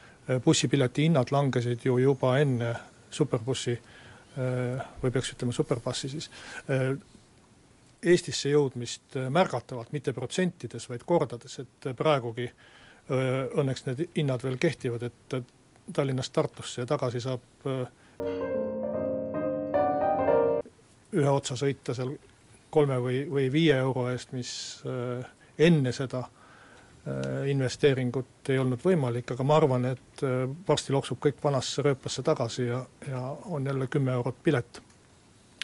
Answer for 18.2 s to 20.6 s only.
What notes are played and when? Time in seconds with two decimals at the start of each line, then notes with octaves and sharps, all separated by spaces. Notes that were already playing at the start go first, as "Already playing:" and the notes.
Already playing: F#2 A#4 D5
18.41 C5
18.54 A3
18.67 C5
18.83 D5
18.93 F#2 C5 D#5
19.34 D3 C5 D#5
19.74 F#2 D5 F#5
20.01 D#5 G5
20.14 F#2 C5
20.27 A#4 D5